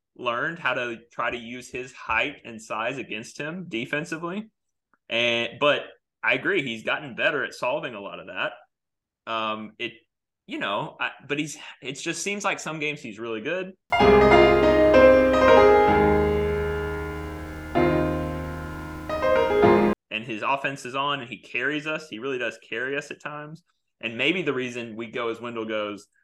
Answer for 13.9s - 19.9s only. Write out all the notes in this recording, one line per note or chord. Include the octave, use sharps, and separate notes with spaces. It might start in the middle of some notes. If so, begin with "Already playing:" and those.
F5
C2 C3 G#3 C4 G#4 G#5
D#5
F4 F5
D#4 D#5
C4 C5
D#5
C5
A#4
G#4
D#2 D#3 G#3 D#4
D#2 D#3 C4 D#4 F4
D#5
C5
A#4
G#4
G#1 G#2 F3 G#3 F4